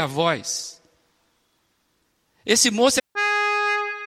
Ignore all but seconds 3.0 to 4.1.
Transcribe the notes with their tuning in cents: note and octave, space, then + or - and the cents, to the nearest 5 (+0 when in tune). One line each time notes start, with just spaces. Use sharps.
G#4 -5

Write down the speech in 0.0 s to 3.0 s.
a voz? Esse moço